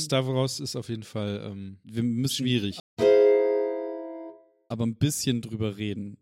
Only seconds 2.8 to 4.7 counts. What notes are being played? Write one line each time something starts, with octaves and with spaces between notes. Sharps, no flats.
D#4 E4 G#4 B4 C5 F5